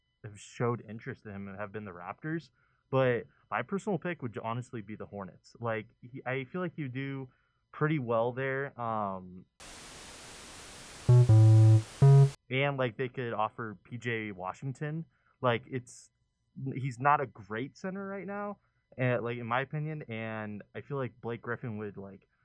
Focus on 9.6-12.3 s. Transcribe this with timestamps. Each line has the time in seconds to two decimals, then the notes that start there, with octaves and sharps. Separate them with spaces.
11.09 B2
11.29 A2
12.02 C#3